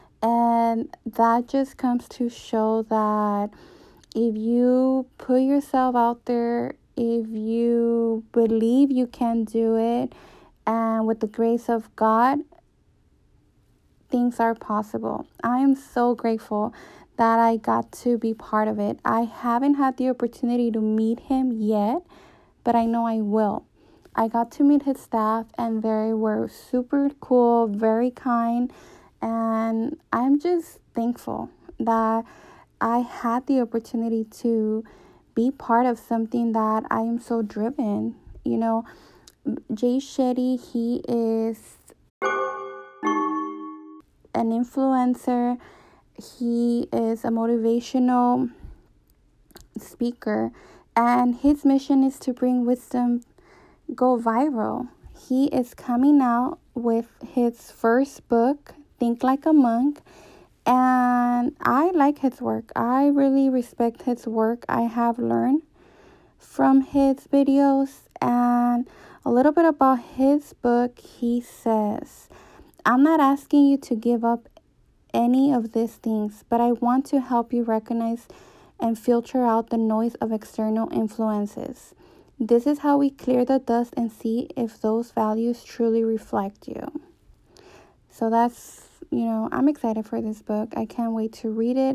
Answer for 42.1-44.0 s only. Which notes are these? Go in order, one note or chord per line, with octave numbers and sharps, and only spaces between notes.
G4 C5 G#5 D6
D#4 G4 C#6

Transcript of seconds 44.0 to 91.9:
an influencer, he is a motivational speaker, and his mission is to bring wisdom go viral. He is coming out with his first book, Think Like a Monk and I like his work. I really respect his work. I have learned from his videos and a little bit about his book. He says, I'm not asking you to give up any of these things, but I want to help you recognize and filter out the noise of external influences. This is how we clear the dust and see if those values truly reflect you. So that's you know, I'm excited for this book. I can't wait to read it.